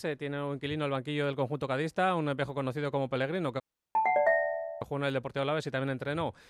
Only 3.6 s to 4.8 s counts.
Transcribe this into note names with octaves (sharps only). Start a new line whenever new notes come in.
A5
F#5
D5
E5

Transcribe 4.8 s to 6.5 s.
jugó en el Deportivo Alavés y también entrenó